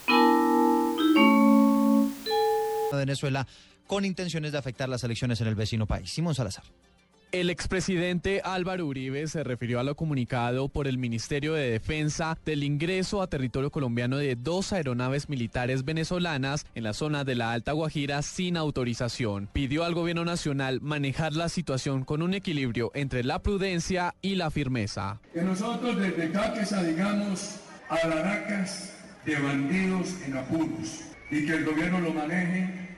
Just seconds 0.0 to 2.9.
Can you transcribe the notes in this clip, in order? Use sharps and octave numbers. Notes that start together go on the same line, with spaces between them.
B3 D4 E4 A#4 G#5 A5
D#4 E4 G4
A3 C#4 C#5
A4 G#5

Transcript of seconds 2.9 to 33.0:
de Venezuela con intenciones de afectar las elecciones en el vecino país. Simón Salazar. El expresidente Álvaro Uribe se refirió a lo comunicado por el Ministerio de Defensa del ingreso a territorio colombiano de dos aeronaves militares venezolanas en la zona de la Alta Guajira sin autorización. Pidió al gobierno nacional manejar la situación con un equilibrio entre la prudencia y la firmeza. Que nosotros desde Cáqueza digamos alaracas de bandidos en apuros y que el gobierno lo maneje